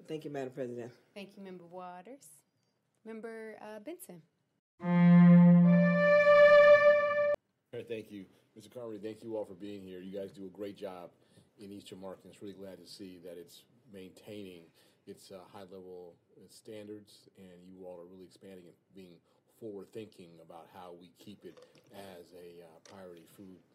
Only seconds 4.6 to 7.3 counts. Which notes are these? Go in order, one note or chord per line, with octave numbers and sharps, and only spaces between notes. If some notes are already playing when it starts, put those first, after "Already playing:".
F3
D5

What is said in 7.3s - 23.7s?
All right, thank you. Mr. Carmody, thank you all for being here. You guys do a great job in Eastern Market. It's really glad to see that it's maintaining its uh, high level standards, and you all are really expanding and being forward thinking about how we keep it as a uh, priority food